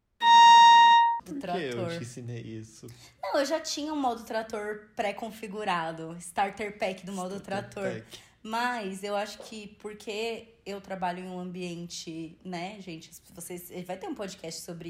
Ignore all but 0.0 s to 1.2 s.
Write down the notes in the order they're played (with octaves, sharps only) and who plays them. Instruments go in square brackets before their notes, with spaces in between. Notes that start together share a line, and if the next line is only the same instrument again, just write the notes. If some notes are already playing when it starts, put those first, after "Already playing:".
[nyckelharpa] A#5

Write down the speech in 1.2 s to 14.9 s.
por que trator. eu te ensinei isso? Não, eu já tinha um modo trator pré-configurado, starter pack do modo Starter trator. pack. Mas eu acho que porque eu trabalho em um ambiente, né, gente, vocês vai ter um podcast sobre